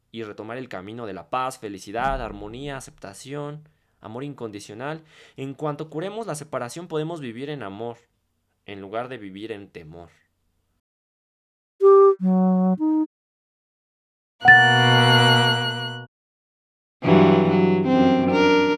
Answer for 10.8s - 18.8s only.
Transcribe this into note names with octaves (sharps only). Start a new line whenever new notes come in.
G4
F#3
D#4
B2 A#3 F#5 F#6 A6
G2 E3 F#3
F#3
F#2 C4
D4 A#4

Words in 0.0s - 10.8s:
y retomar el camino de la paz, felicidad, armonía, aceptación, amor incondicional. En cuanto curemos la separación podemos vivir en amor, en lugar de vivir en temor.